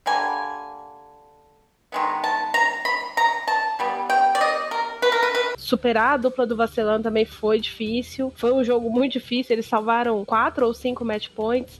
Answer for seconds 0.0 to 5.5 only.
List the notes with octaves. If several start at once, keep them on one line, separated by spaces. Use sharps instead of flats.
D3 G3 A#3 G#5
D#3 G#3 B3
A5
A#5
B5
A#5
A5
E3 G3 B3
G5
D5
D#5
A#4
B4
A#4
B4
B4